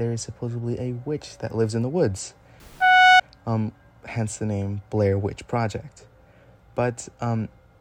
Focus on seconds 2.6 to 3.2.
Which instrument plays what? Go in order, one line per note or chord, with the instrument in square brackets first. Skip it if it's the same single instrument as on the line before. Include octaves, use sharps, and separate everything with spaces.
[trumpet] F#5